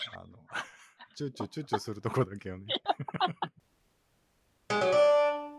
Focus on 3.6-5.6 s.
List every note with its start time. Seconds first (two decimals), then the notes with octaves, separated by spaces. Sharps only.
4.70 G#3
4.81 F#3
4.92 D4